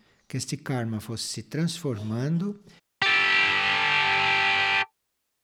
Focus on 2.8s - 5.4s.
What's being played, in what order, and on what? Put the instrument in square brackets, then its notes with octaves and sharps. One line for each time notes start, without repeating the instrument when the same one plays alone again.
[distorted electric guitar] G4 A4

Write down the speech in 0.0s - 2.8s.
que este karma fosse se transformando